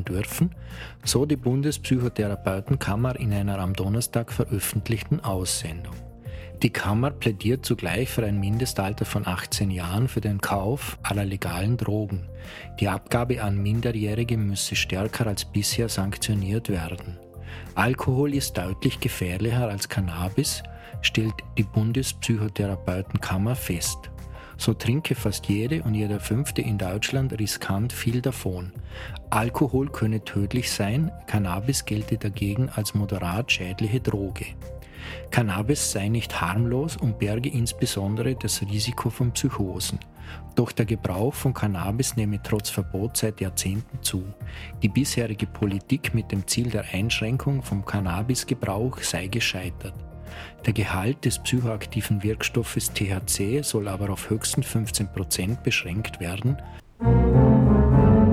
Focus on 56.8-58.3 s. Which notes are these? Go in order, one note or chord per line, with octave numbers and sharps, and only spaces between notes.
B1 B2 A#3
D2 C3 A3
C#2 C3 G#3
G1 F#2 C#3 A3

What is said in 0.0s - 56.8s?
dürfen, so die Bundespsychotherapeutenkammer in einer am Donnerstag veröffentlichten Aussendung. Die Kammer plädiert zugleich für ein Mindestalter von 18 Jahren für den Kauf aller legalen Drogen. Die Abgabe an Minderjährige müsse stärker als bisher sanktioniert werden. Alkohol ist deutlich gefährlicher als Cannabis stellt die Bundespsychotherapeutenkammer fest. So trinke fast jede und jeder Fünfte in Deutschland riskant viel davon. Alkohol könne tödlich sein, Cannabis gelte dagegen als moderat schädliche Droge. Cannabis sei nicht harmlos und berge insbesondere das Risiko von Psychosen. Doch der Gebrauch von Cannabis nehme trotz Verbot seit Jahrzehnten zu. Die bisherige Politik mit dem Ziel der Einschränkung vom Cannabisgebrauch sei gescheitert. Der Gehalt des psychoaktiven Wirkstoffes THC soll aber auf höchstens 15 Prozent beschränkt werden,